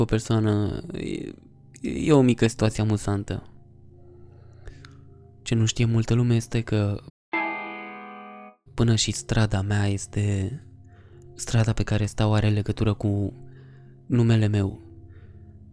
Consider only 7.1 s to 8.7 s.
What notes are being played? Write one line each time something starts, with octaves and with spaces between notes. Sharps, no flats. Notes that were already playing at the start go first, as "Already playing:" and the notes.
G#3 B3 E4 G4 G#5 A5 C7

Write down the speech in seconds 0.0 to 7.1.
persoană, e, e o mică situație amuzantă. Ce nu știe multă lume este că